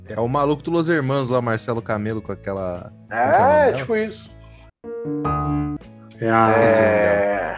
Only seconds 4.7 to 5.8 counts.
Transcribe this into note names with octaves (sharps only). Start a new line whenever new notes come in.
A#3
D3
D2 D#6
D3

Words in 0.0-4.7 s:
É o maluco do Los Hermanos lá, Marcelo Camelo, com aquela. É, tipo isso.